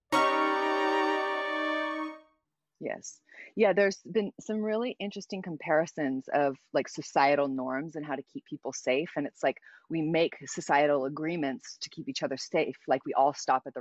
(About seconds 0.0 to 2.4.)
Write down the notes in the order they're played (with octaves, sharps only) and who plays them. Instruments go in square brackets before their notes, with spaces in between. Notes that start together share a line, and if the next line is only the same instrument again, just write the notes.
[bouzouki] C#4 B4 C#5 [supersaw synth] D#4 C#6 [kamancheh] G4 A#5 [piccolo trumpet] D5